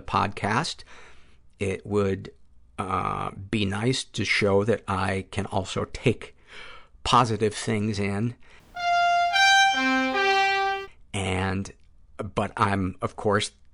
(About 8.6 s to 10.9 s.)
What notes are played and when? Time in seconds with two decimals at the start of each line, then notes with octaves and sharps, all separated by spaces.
8.76 F5
9.32 G5
9.74 C4
10.13 G4